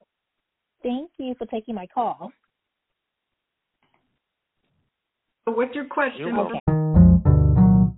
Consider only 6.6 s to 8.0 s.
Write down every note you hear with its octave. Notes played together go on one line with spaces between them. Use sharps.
D#3
B1 F2 F3 G#3
D2 G2 B2 D3
C2 A#2 D#3 F#3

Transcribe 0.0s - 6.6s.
Thank you for taking my call. So what's your question for welcome.